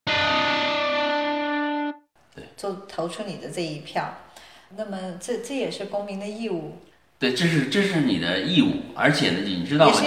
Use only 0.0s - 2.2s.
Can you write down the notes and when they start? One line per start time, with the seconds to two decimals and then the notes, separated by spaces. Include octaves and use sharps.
0.07 D4 D#5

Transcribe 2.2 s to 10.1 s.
对，做投出你的这一票。那么这这也是公民的义务，对，这是这是你的义务，而且呢，你知道吗也是？